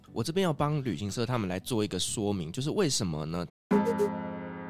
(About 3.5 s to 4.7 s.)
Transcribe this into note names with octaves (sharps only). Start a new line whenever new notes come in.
F2 G#2 G#4
A#4
G#4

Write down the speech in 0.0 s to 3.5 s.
我这边要帮旅行社他们来做一个说明，就是为什么呢？